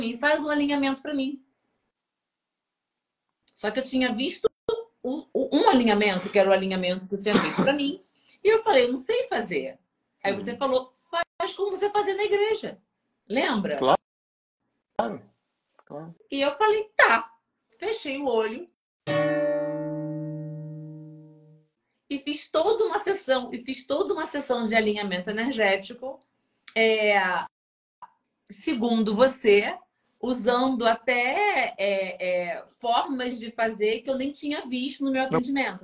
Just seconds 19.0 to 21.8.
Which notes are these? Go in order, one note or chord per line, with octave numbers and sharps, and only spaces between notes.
D#3 D4 F#4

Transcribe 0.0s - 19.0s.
mim, faz um alinhamento para mim. Só que eu tinha visto o, o, um alinhamento, que era o alinhamento que você tinha feito para mim. E eu falei, eu não sei fazer. Aí você uhum. falou, faz como você fazia na igreja. Lembra? Claro. claro. E eu falei, tá. Fechei o olho